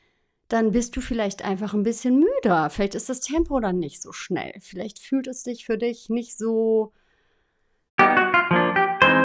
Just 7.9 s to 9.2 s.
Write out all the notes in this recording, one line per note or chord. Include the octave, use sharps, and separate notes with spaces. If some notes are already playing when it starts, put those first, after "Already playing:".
G3 B3 D#4 G4
F#4
F4
F3 A#3 D4
G4
E3 G#3 C4 D#4 C5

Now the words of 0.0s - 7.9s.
dann bist du vielleicht einfach ein bisschen müder. Vielleicht ist das Tempo dann nicht so schnell. Vielleicht fühlt es sich für dich nicht so